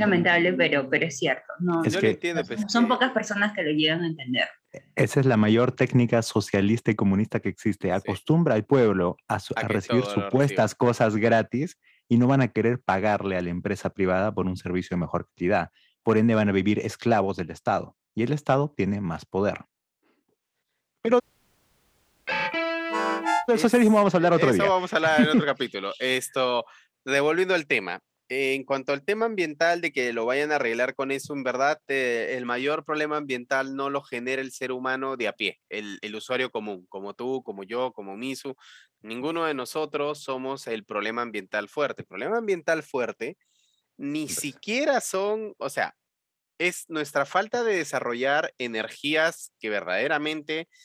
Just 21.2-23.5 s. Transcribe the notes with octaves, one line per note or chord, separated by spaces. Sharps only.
C5 C#5 A5
E4
G3 A3 B4
F5 G#5 A5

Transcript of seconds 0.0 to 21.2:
lamentable, pero, pero es cierto. No, es que, entiendo, pues, son pocas personas que lo llegan a entender. Esa es la mayor técnica socialista y comunista que existe. Acostumbra al pueblo a, a recibir supuestas cosas gratis y no van a querer pagarle a la empresa privada por un servicio de mejor calidad. Por ende van a vivir esclavos del Estado y el Estado tiene más poder. Pero